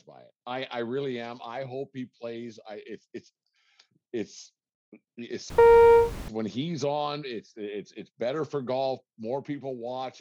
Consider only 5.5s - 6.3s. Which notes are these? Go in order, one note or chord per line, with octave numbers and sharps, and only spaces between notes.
A#4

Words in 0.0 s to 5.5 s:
by it. I I really am. I hope he plays. I it's it's it's it's